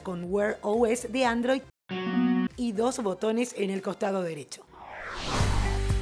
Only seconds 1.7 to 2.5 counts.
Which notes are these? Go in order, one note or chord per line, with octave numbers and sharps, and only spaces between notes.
F#3
A#3
B3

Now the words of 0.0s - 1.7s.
con Wear OS de Android